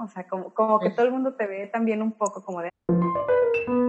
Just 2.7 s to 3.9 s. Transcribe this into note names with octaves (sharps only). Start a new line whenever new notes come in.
F3
C6
D5
B4
A#4
E7
B3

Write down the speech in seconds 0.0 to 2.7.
O sea, como, como que todo el mundo te ve también un poco como de,